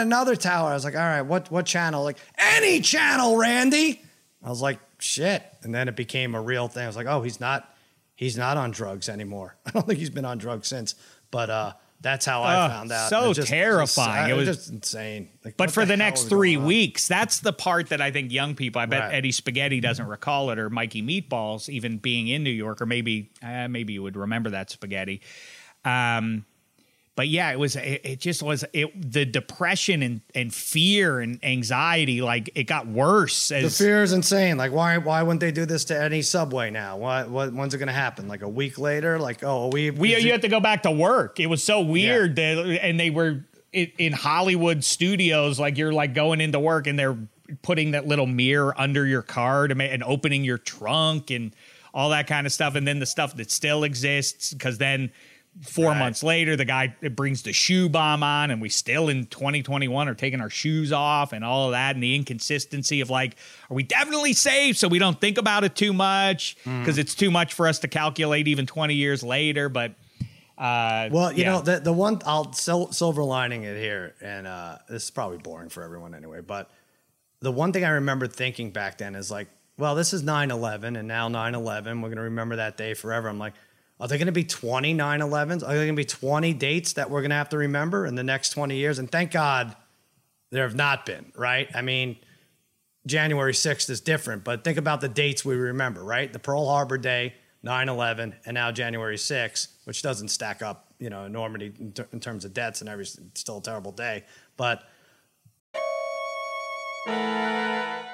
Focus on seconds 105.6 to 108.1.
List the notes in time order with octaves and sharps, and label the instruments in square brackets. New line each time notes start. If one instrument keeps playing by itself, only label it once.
[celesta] C#5 D#5 E5 [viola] C#6
[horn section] E3 A#4 A5 [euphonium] A3 [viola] B4 F#5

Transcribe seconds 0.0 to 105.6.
Another tower. I was like, all right, what what channel? Like any channel, Randy. I was like, shit, and then it became a real thing. I was like, oh, he's not he's not on drugs anymore. I don't think he's been on drugs since, but uh, that's how I found out. so It just- terrifying. Just, It was just insane. Like, But for the, hell next three weeks, that's the part that I think young people, I bet Right. Eddie Spaghetti doesn't recall it, or Mikey Meatballs, even being in New York, or maybe uh, maybe you would remember that spaghetti. Um, but yeah, it was it, it just was it the depression and, and fear and anxiety like it got worse The fear is insane. Like, why why wouldn't they do this to any subway now? What, what when's it going to happen? Like a week later? Like, oh, we we you it- had to go back to work. It was so weird that and they were in, in Hollywood studios like you're like going into work and they're putting that little mirror under your car to make and opening your trunk and all that kind of stuff and then the stuff that still exists because then four Right. months later the guy brings the shoe bomb on and we still in 2021 are taking our shoes off and all of that and the inconsistency of like are we definitely safe so we don't think about it too much Mm. because it's too much for us to calculate even 20 years later but uh Well, you yeah. know, the the one I'll sil- silver lining it here, and uh, this is probably boring for everyone anyway. But the one thing I remember thinking back then is like, well, this is 9-11, and now 9-11, we're gonna remember that day forever. I'm like, are there gonna be 20 9-11s? Are there gonna be 20 dates that we're gonna have to remember in the next 20 years? And thank God there have not been, right? I mean, January 6th is different, but think about the dates we remember, right? The Pearl Harbor Day, 9 11, and now January 6th, which doesn't stack up, you know, enormity in, ter- in terms of deaths and everything. Still a terrible day. But